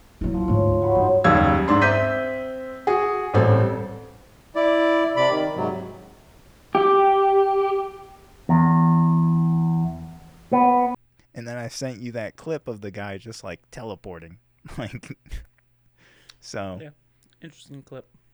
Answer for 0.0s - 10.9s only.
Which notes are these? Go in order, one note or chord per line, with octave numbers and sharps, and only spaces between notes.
F#3 E4
F3
D2 G#2 C#5
F#3 C#5 B5
G2 D#4 C5 G#5
F#1 D#2 G3 E6 G#6
G#2 D4 C6
C4 E5 G6 B6 D#7
F#4 G#4
A1 G3 C4 A4
E4 D5
C3 D5 B5
D#3
G#2 C3 F#3
G4
E2
B3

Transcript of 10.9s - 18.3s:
And then I sent you that clip of the guy just like teleporting. Like, so Yeah. Interesting clip.